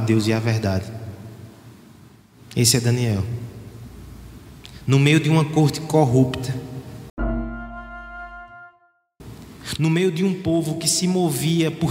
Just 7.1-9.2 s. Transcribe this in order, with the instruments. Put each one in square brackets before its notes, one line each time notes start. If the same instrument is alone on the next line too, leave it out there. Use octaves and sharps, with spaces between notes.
[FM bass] G1 [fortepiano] A#2 E4 F6 [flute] F4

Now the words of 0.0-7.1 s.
Deus e à verdade. Esse é Daniel. No meio de uma corte corrupta,